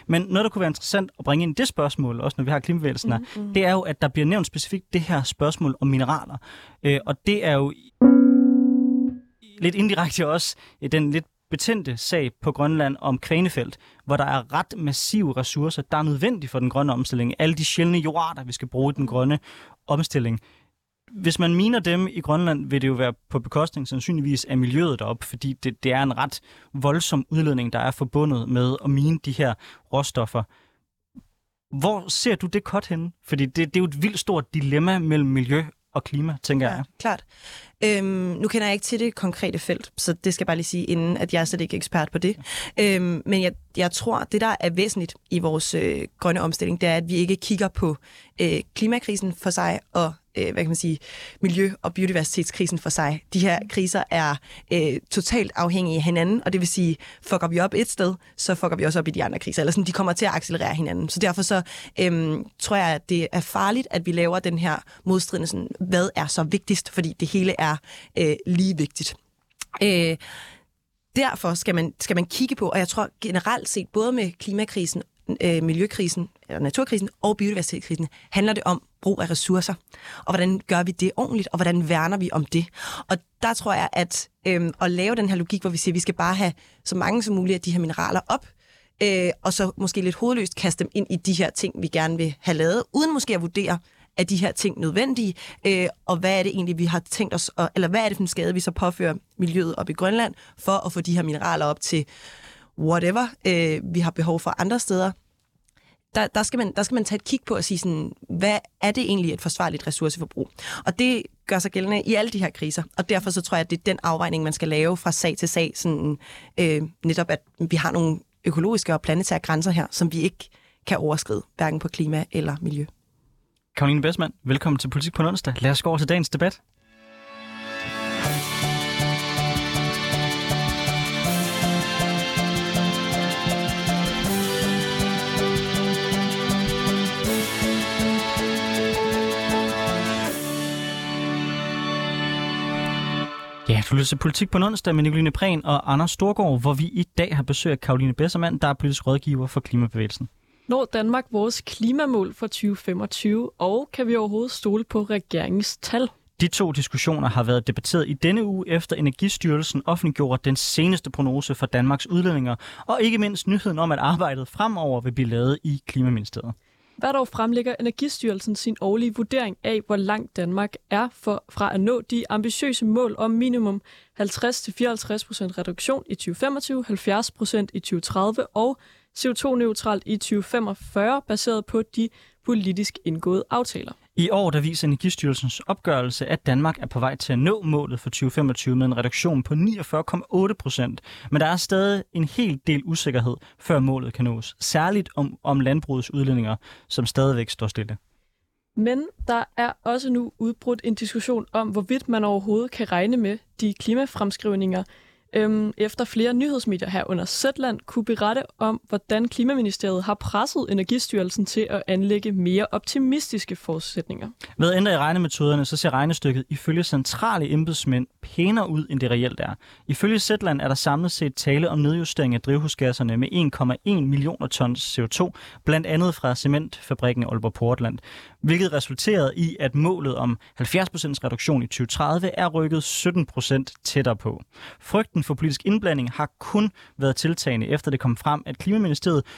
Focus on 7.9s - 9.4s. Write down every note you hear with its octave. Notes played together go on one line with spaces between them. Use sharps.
B3 C#4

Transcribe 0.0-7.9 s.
Men noget, der kunne være interessant at bringe ind i det spørgsmål, også når vi har klimabevægelsen mm-hmm. det er jo, at der bliver nævnt specifikt det her spørgsmål om mineraler. Øh, og det er jo